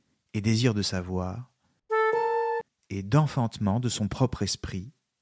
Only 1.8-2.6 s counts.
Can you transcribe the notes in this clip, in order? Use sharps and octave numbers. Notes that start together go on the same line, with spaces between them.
A4
A#4 A5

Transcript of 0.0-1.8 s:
est désir de savoir